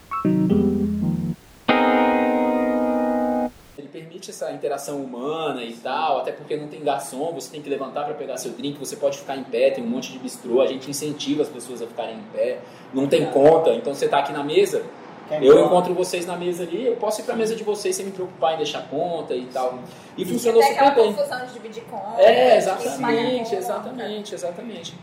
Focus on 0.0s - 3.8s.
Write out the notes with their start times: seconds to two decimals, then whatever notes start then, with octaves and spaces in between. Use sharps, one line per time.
0.11 C#6 E6
0.25 C3 D#3 F#3 D#4
0.50 F2 G3 G#3 B3 G4
1.01 D#3 F3 A#3
1.69 B3 C4 D#4 G#4 A#4